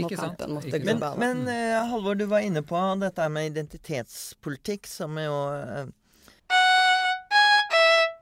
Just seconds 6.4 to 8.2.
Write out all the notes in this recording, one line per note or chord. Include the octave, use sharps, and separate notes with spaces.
F#5
G#5
E5